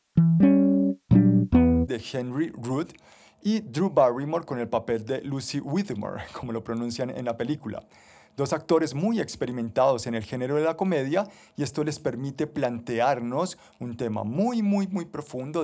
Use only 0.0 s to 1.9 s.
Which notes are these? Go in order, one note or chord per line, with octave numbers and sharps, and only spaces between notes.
E3
G3 C#4
A#2 F#3 G3 D4
E2 B3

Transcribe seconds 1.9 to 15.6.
de Henry Root, y Drew Barrymore con el papel de Lucy Whittemore, como lo pronuncian en la película. Dos actores muy experimentados en el género de la comedia y esto les permite plantearnos un tema muy, muy, muy profundo